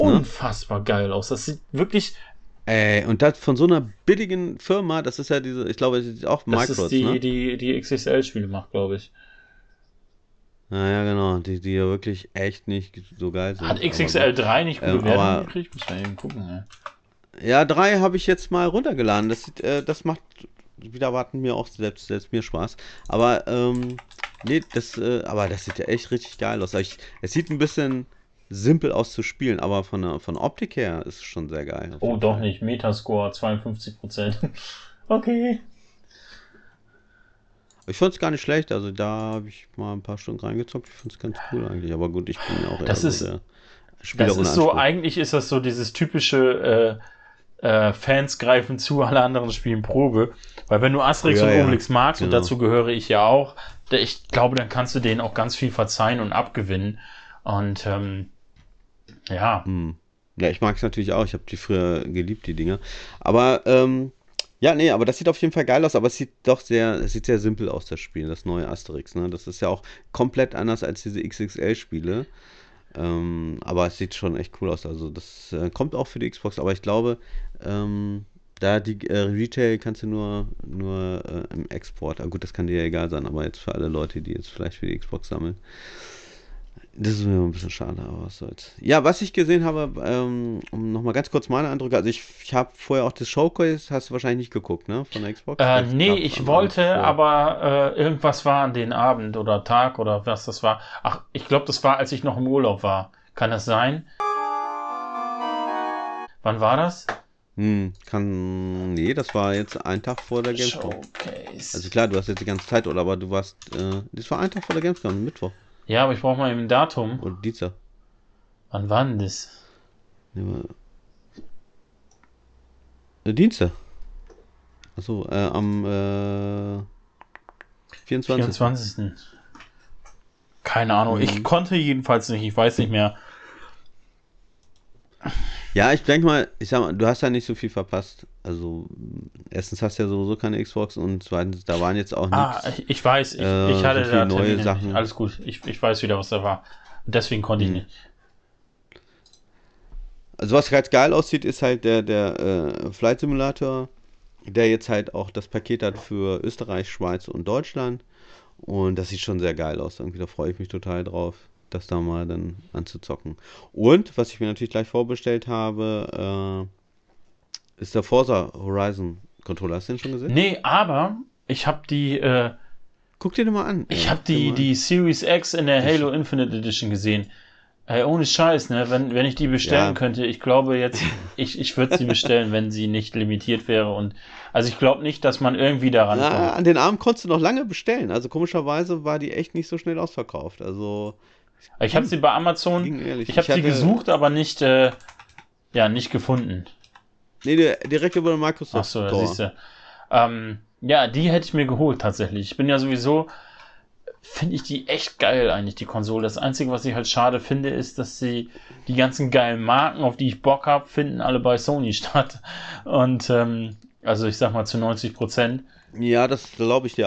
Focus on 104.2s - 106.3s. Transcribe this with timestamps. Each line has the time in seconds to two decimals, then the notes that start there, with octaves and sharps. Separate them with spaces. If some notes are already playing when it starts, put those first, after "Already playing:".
Already playing: G#4 D6
104.35 D4
104.62 F4
104.89 B3
105.14 A#3 D6
105.40 D#4 B5
105.67 F#4 G#5
105.74 F#5
105.82 G#5
105.93 A#3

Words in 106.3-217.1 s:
Wann war das? Hm, kann, nee, das war jetzt ein Tag vor der Gamescom. Showcase. Also klar, du hast jetzt die ganze Zeit, oder aber du warst, äh, das war ein Tag vor der Gamescom, Mittwoch. Ja, aber ich brauche mal eben ein Datum. Oder Dienstag. Wann war denn das? Ja, Dienstag. Achso, äh, am äh, 24. 24. Keine Ahnung. Mhm. Ich konnte jedenfalls nicht. Ich weiß nicht mehr. Ja, ich denke mal, ich sag mal, du hast ja nicht so viel verpasst. Also, erstens hast du ja sowieso keine Xbox und zweitens, da waren jetzt auch nichts. Ah, ich, ich weiß, ich, äh, ich hatte so da neue Sachen. Alles gut, ich, ich weiß wieder, was da war. deswegen konnte mhm. ich nicht. Also was ganz geil aussieht, ist halt der, der äh, Flight Simulator, der jetzt halt auch das Paket hat für Österreich, Schweiz und Deutschland. Und das sieht schon sehr geil aus. Irgendwie da freue ich mich total drauf, das da mal dann anzuzocken. Und was ich mir natürlich gleich vorbestellt habe, äh, ist der Forza Horizon Controller. Hast du den schon gesehen? Nee, aber ich habe die. Äh, Guck dir den mal an. Ich habe die, die Series X in der Halo Infinite Edition gesehen. Ey, ohne Scheiß, ne? Wenn, wenn ich die bestellen ja. könnte, ich glaube jetzt, ich, ich würde sie bestellen, wenn sie nicht limitiert wäre. Und also ich glaube nicht, dass man irgendwie daran Na, kommt. An den Abend konntest du noch lange bestellen. Also komischerweise war die echt nicht so schnell ausverkauft. Also. Ich habe sie bei Amazon. Ich habe sie gesucht, aber nicht, äh, ja, nicht gefunden. Nee, direkt über den Microsoft. Ach so, siehst du. Ähm, Ja, die hätte ich mir geholt tatsächlich. Ich bin ja sowieso, finde ich die echt geil eigentlich, die Konsole. Das Einzige, was ich halt schade finde, ist, dass sie die ganzen geilen Marken, auf die ich Bock habe, finden alle bei Sony statt. Und ähm, also ich sag mal zu 90 Prozent. Ja, das glaube ich dir.